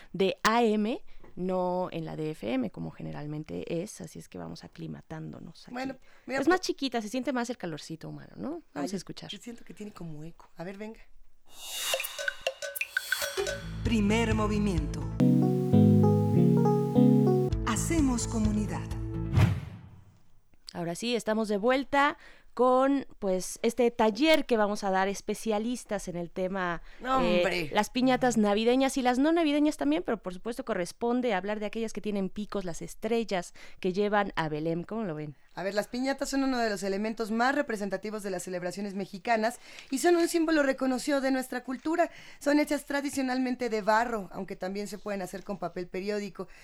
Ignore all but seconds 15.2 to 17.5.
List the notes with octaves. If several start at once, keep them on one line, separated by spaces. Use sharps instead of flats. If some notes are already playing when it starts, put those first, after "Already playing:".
Already playing: C#3 F#3 B3 D#4
F#4
G#2 D#3 G#3 B3
G#4
C#3 F3 A#3
A#4
G#4
C#3 G#3 B3
F#4